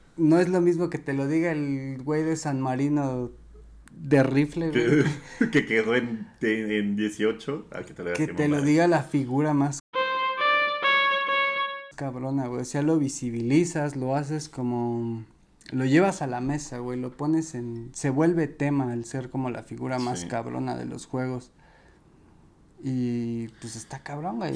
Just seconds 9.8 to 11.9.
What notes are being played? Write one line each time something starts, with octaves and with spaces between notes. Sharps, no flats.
C5
D5
C#5
C#5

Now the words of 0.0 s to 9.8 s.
no es lo mismo que te lo diga el güey de San Marino de rifle, güey. que quedó en, en 18, que te lo, que te lo diga la figura más